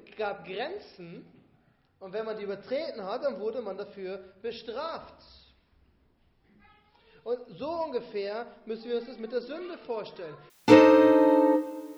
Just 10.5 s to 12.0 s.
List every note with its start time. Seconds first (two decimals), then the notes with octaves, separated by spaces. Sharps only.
10.68 D4 D#4 A4 B4 C5 D#5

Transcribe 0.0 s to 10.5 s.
gab Grenzen, und wenn man die übertreten hat, dann wurde man dafür bestraft. Und so ungefähr müssen wir uns das mit der Sünde vorstellen.